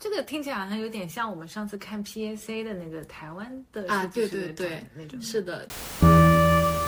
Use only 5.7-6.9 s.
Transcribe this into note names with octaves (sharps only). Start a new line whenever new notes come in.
E2 D5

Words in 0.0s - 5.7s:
这个听起来好像有点像我们上次看 PAC 的那个台湾的啊，对对对，那种是的。